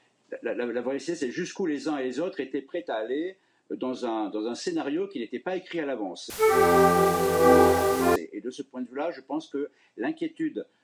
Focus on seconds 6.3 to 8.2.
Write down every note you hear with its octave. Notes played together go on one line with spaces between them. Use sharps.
A4
F2 G4
E3
F2 G4
G4
F2
F4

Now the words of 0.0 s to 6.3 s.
la, la, vérité, c'est jusqu'où les uns et les autres étaient prêts à aller dans un, dans un scénario qui n'était pas écrit à l'avance.